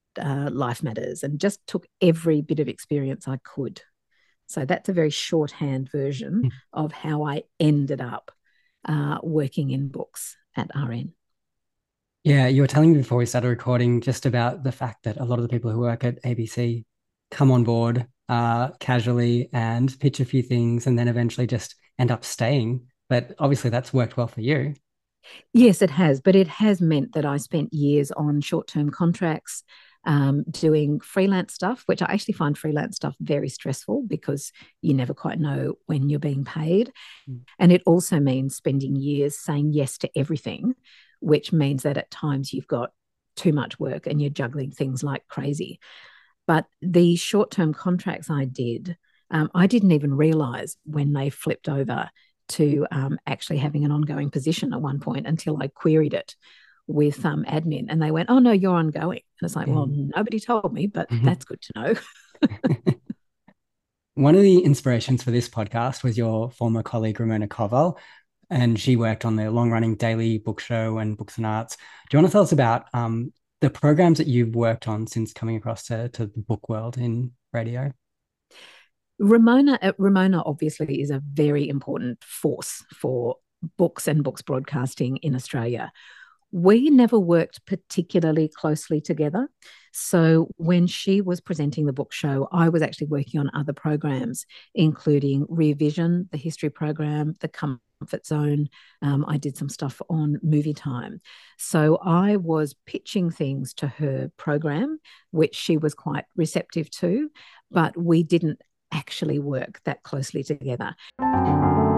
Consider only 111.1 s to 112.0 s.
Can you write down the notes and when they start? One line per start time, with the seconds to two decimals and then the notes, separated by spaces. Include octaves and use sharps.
111.19 C4 A5
111.33 F#2 G5
111.47 D3
111.62 F#2
111.76 A3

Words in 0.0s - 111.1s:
uh, Life Matters and just took every bit of experience I could. So that's a very shorthand version mm. of how I ended up uh, working in books at RN. Yeah, you were telling me before we started recording just about the fact that a lot of the people who work at ABC come on board uh, casually and pitch a few things and then eventually just end up staying. But obviously, that's worked well for you. Yes, it has. But it has meant that I spent years on short term contracts um, doing freelance stuff, which I actually find freelance stuff very stressful because you never quite know when you're being paid. Mm. And it also means spending years saying yes to everything, which means that at times you've got too much work and you're juggling things like crazy. But the short term contracts I did, um, I didn't even realize when they flipped over to um, actually having an ongoing position at one point until I queried it with um, admin and they went, Oh, no, you're ongoing. And it's like, mm. Well, nobody told me, but mm-hmm. that's good to know. One of the inspirations for this podcast was your former colleague, Ramona Koval, and she worked on the long running daily book show and books and arts. Do you want to tell us about um, the programs that you've worked on since coming across to, to the book world in radio? Ramona, uh, Ramona obviously is a very important force for books and books broadcasting in Australia we never worked particularly closely together. So when she was presenting the book show, I was actually working on other programs, including Rear Vision, the history program, the Comfort Zone. Um, I did some stuff on Movie Time. So I was pitching things to her program, which she was quite receptive to, but we didn't actually work that closely together.